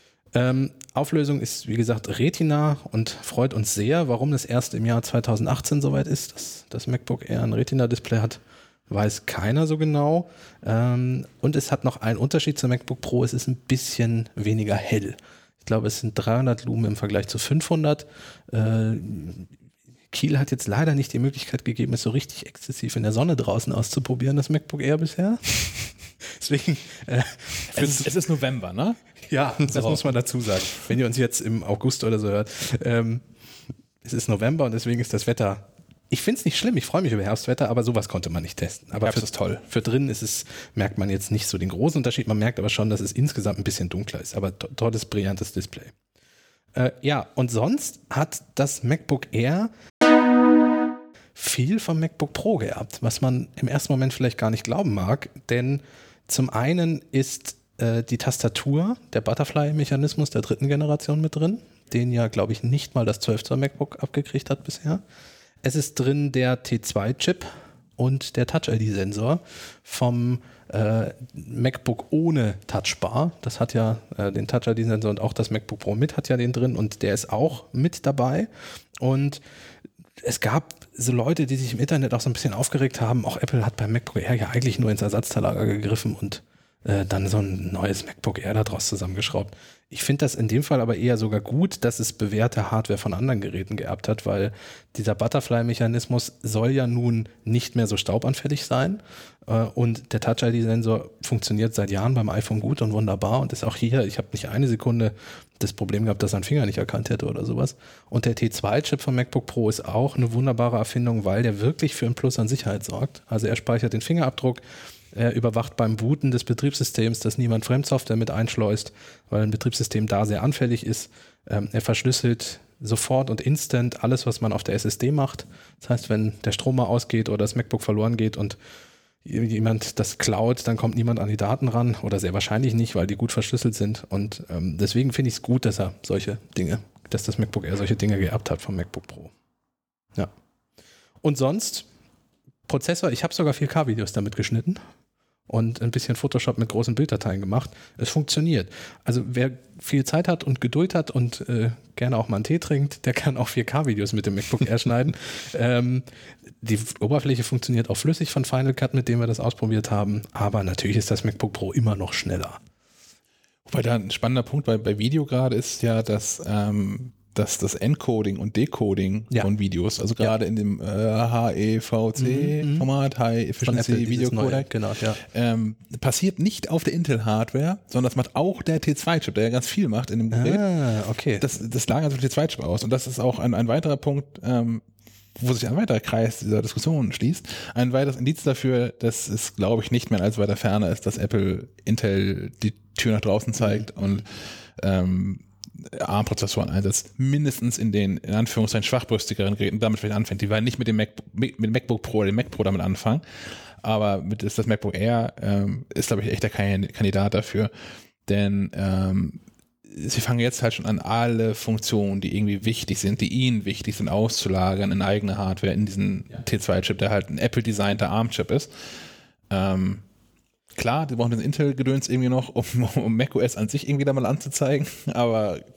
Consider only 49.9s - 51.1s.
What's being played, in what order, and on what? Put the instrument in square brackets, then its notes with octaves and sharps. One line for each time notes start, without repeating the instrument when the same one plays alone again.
[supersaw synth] B3 D#4